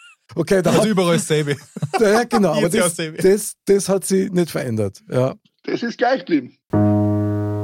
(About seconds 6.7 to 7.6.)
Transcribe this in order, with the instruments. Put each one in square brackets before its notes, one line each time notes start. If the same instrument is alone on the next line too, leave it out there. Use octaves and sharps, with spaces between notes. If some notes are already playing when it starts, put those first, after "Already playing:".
[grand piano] G#2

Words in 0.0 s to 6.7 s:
Okay, da also hat, überall dasselbe. Ja, genau, aber das, das, das, hat sich nicht verändert. Ja. Das ist gleich geblieben.